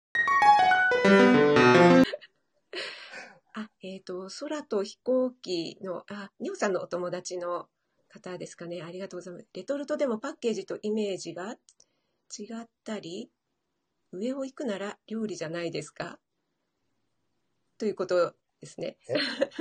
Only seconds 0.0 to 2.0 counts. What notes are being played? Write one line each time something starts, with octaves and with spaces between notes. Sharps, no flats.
A#6
C#6
G#5
F#5
F#6
B4
G3
B3
D3
B2
F3
C4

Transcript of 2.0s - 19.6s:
あ、えっ、と、空と飛行機の、あ、ニオさんのお友達の方ですかね。ありがとうございます。レトルトでもパッケージとイメージが違ったり、上を行くなら料理じゃないですかということですね。え、